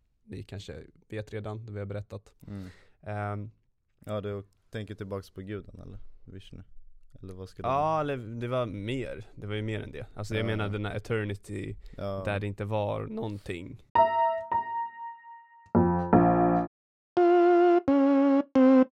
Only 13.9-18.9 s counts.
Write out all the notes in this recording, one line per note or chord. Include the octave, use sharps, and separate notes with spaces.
E5 A#5
A#5
F2
A#1
F4
C#4
C4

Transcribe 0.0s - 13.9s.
ni kanske vet redan, det vi har berättat. mm. Ehm, Ja du tänker tillbaks på guden eller? Vishnu? Eller vad du ja, eller det var mer, det var ju mer än det. Alltså jag Ja. menar den här eternity, ja. där det inte var någonting.